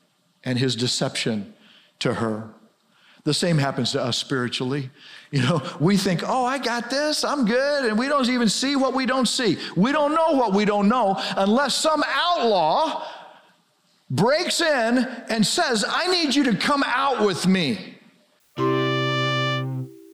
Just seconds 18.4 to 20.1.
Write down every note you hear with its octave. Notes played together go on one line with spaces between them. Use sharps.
C3 E4 G4 D5 C6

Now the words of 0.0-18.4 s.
and his deception to her. The same happens to us spiritually. You know, we think, oh, I got this, I'm good, and we don't even see what we don't see. We don't know what we don't know unless some outlaw breaks in and says, I need you to come out with me.